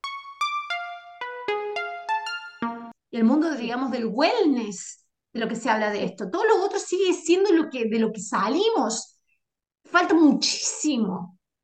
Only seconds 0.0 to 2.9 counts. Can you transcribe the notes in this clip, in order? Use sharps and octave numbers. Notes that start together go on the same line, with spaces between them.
C#6
D6
F5
B4
G#4
F5
A5
F6
A#3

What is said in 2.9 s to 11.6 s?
y el mundo, digamos, del wellness, de lo que se habla de esto. Todo lo otro sigue siendo lo que, de lo que salimos. Falta muchísimo,